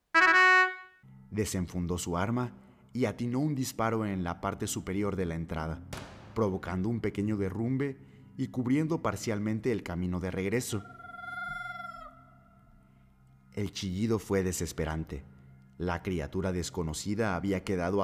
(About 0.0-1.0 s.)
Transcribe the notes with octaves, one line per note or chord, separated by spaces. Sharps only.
E4
F#4
E4
F#4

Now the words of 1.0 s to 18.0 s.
desenfundó su arma y atinó un disparo en la parte superior de la entrada, provocando un pequeño derrumbe y cubriendo parcialmente el camino de regreso. El chillido fue desesperante. La criatura desconocida había quedado